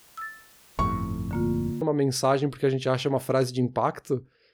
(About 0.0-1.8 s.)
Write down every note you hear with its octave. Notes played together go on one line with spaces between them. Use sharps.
E6 A6
G1 F2 A2 C#6
D3 A#3 F4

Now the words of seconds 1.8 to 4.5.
uma mensagem porque a gente acha uma frase de impacto